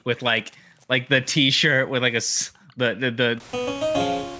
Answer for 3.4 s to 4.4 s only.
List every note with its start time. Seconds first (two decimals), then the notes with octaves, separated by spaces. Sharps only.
3.53 B3
3.67 C#4
3.82 D#4
3.95 C#3 F3 C#4 F4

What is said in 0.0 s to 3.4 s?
with like like the T-shirt with like a the the